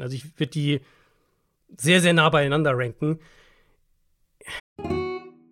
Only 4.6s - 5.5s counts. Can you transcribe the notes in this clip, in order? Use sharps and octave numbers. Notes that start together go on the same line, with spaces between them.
G#4
F4
F#4